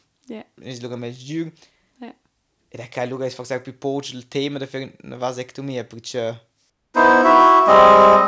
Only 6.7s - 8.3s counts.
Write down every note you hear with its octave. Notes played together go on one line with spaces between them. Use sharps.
B3 D#4 E4 C5
E4 F#4 E5
G3 G#3 C4 D#5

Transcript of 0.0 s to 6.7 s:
Ja. is luga me giù. Ja. Ed è che luga è forse più poggio il tema da fare una vasectomia perché